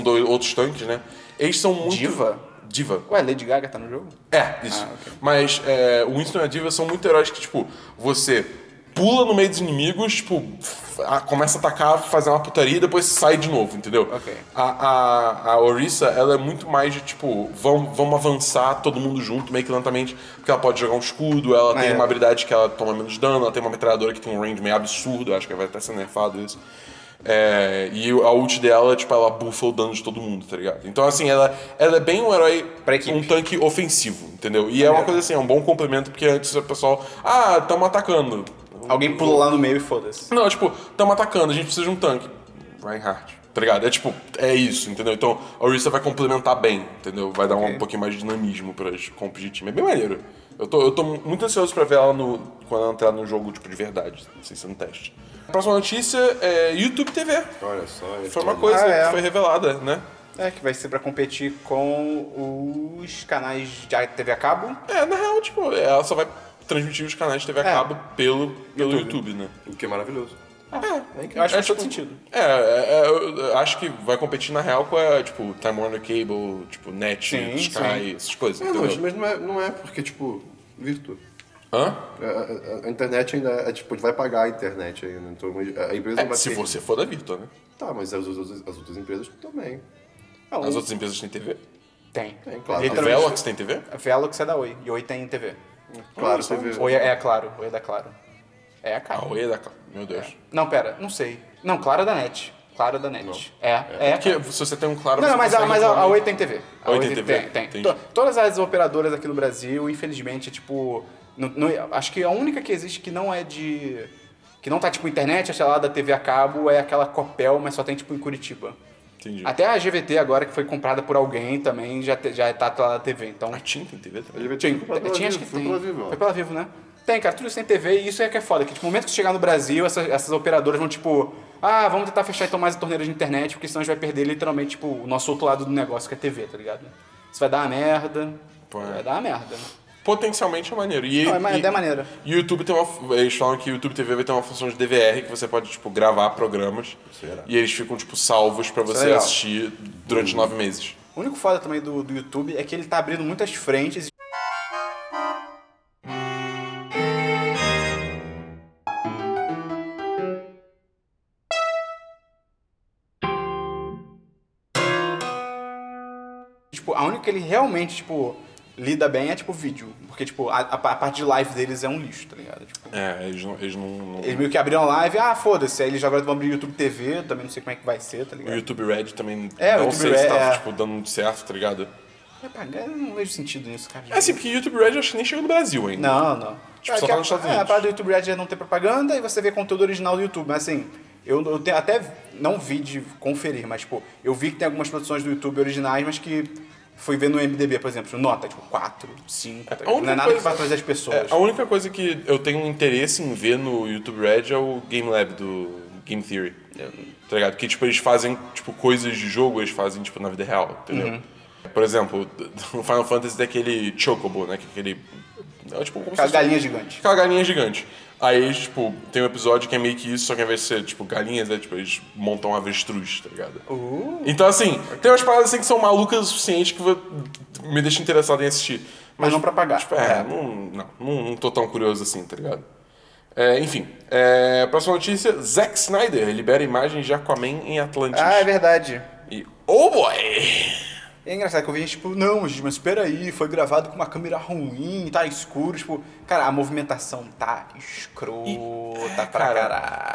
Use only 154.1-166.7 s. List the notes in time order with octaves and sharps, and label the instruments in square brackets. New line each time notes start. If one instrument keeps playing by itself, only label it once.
[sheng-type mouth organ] C#5
F5 F#5 A5 B5 C6
F5 G5 C#6 F6
F4 D#5 G#5 C#6 F6 G6
D5
D4 D#4 F4 G5 B5
[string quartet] C3 F#4
D#3 C4 A4
D#2 C5 D#5 A#5 D#6 G#6
E2
[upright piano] G#5
A2
G4
F#5
E3
E4
G4
F#3
[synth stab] E5
[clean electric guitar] D2 F3 G4 G5 C6
[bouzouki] E3 D#4 F4 C#5
B3